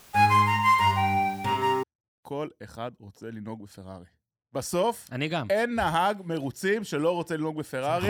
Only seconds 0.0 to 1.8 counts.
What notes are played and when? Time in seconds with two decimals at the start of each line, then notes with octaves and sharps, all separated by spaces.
0.14 G#2 G#5
0.30 C6
0.46 A#5
0.63 C6
0.79 G2 A#5
0.96 G5
1.44 C3 A#5
1.61 A#5